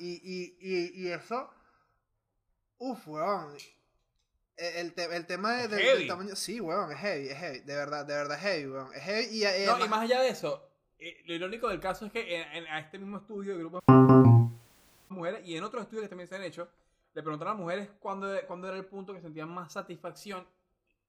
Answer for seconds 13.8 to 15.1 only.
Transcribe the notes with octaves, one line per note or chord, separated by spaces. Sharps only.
C3
C3
A#2